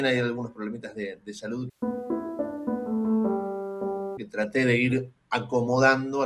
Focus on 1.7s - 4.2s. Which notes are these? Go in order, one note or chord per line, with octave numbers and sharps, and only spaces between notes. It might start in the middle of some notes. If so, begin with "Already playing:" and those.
B3
E4
D4
B3
A3
A3
G3
G3